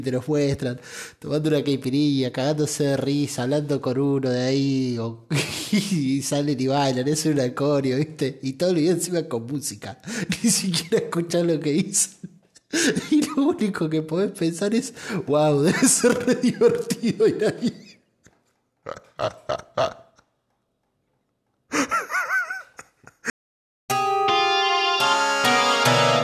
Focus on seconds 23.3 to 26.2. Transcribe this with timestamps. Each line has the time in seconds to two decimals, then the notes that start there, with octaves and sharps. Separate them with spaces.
23.90 G4 G#4
24.29 F4
25.00 G#3 C#4 A5 F6
25.45 A#3 B3
25.85 B2 D3 E3 C#5 E5 G#5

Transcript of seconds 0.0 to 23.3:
te lo muestran, tomando una caipirinha, cagándose de risa, hablando con uno de ahí, y salen y bailan, es un acorio, ¿viste? Y todo el día encima con música, ni siquiera escuchar lo que dicen. Y lo único que podés pensar es, wow, debe ser re divertido ir ahí.